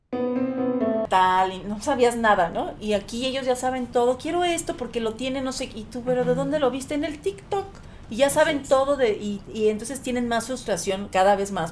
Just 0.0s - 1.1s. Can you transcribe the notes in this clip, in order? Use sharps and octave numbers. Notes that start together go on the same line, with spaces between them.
B3
C4
B3
A3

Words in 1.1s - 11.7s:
tal y no sabías nada, ¿no? Y aquí ellos ya saben todo, quiero esto porque lo tienen, no sé, y tú, pero ¿de dónde lo viste? En el TikTok. Y ya saben todo de, y, y entonces tienen más frustración cada vez más